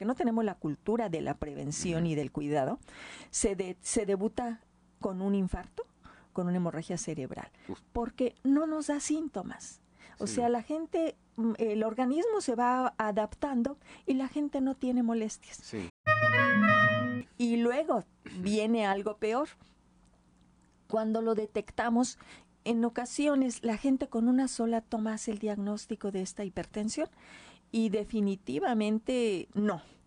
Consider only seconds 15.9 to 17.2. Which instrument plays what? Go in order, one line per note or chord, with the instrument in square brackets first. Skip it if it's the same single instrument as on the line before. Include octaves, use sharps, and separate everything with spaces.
[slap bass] A2 [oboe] D#5
[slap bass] A2 [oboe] D#5
[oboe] B4
[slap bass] B3 [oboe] C#5
[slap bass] G#3
[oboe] E5
[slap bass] A2 [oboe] D#5
[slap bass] A2
B3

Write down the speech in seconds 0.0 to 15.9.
no tenemos la cultura de la prevención y del cuidado, se, se debuta con un infarto, con una hemorragia cerebral, porque no nos da síntomas. O sea, la gente, mm, el organismo se va adaptando y la gente no tiene molestias.